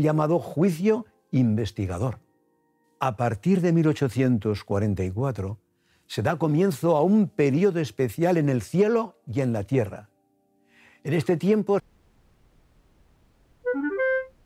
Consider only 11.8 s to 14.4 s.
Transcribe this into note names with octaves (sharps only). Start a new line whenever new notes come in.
B4
C#4
D4
G4
C5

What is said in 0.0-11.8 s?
llamado juicio investigador a partir de 1844 se da comienzo a un periodo especial en el cielo y en la tierra. En este tiempo